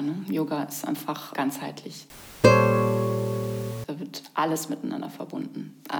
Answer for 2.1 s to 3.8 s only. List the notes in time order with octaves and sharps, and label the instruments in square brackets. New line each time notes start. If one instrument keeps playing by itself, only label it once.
[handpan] A#2 A4 C#5 [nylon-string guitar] G3 C5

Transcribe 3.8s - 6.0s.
Da wird alles miteinander verbunden.